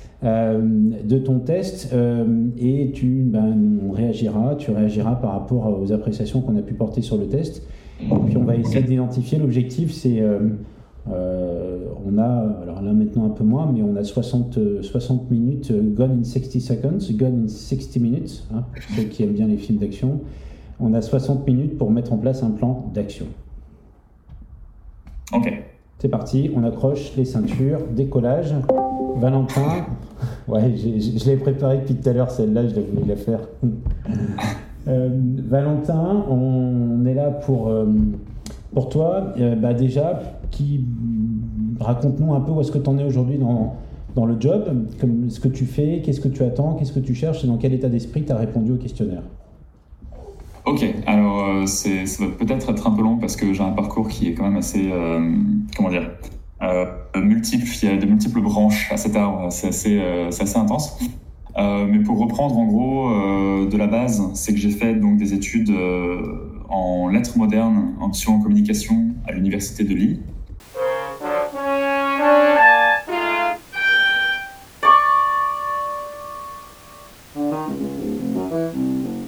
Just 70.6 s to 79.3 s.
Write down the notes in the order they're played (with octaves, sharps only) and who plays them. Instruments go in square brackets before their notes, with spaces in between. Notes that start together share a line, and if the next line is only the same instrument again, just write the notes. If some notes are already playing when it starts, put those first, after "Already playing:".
[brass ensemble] C#3 A#4 C5
D3 F3 F#3 D4
C#4
C#4 D4
A#3 D5 G#5 A5
G#3 A3 D#4 F4
[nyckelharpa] G5
[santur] D5 C#6
[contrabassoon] D3
D#3
C#2
C#2
D1
F1
F#2
E3
C2
F#1